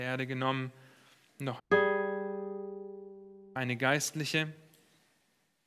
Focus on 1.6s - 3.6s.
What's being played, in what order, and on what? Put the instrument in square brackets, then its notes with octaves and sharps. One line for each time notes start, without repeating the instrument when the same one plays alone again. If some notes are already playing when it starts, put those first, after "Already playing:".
[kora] G3 G#4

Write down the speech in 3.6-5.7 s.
eine geistliche.